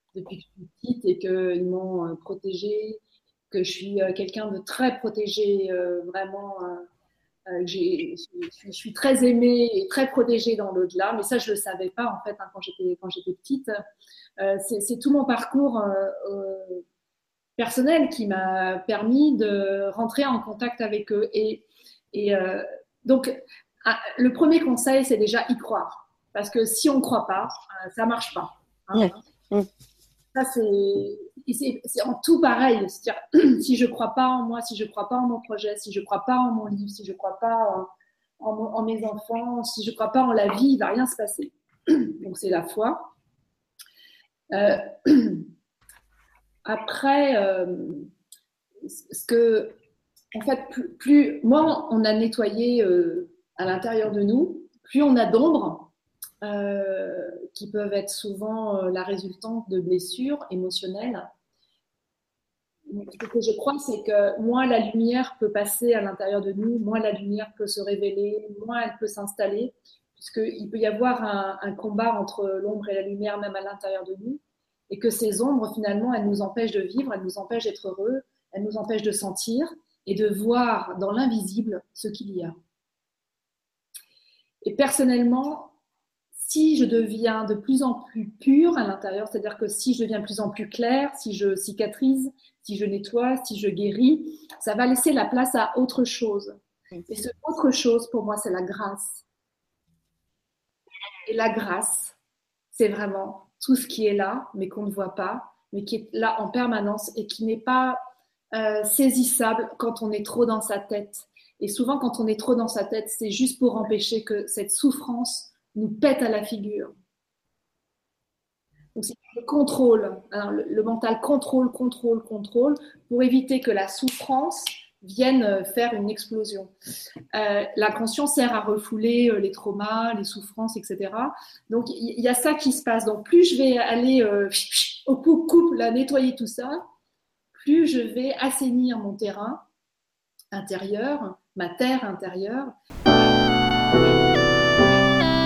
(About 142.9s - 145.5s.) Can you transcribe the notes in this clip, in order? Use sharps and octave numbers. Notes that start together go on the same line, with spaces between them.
B2 A3 D4 A4 G5
F#5
F#5
C3 E3 B3 F#4 A4
D5
C3 G3 C4 G4
E4